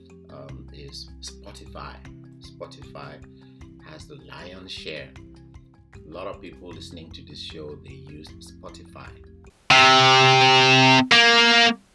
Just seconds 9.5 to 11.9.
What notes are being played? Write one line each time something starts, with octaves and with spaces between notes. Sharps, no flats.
C3
A#3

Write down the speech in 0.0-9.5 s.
um, is Spotify. Spotify has the lion's share. A lot of people listening to this show, they use Spotify.